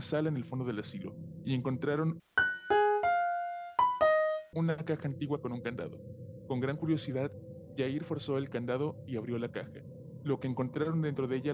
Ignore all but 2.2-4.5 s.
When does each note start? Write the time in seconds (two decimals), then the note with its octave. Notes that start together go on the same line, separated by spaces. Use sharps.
2.38 F#6
2.70 G#4
3.03 F5
3.79 B5
4.01 D#5